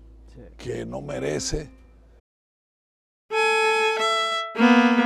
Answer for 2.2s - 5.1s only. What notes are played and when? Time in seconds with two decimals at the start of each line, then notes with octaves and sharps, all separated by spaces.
3.32 A4 G#5
3.99 E5
4.56 A#3 B3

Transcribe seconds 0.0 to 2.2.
que no merece